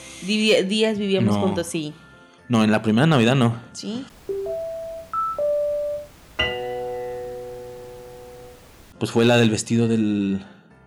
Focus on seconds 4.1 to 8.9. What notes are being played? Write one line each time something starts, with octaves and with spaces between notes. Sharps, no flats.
G4
E5
E6
D5
B2 B6 F7 F#7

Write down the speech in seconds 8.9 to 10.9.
Pues fue la del vestido del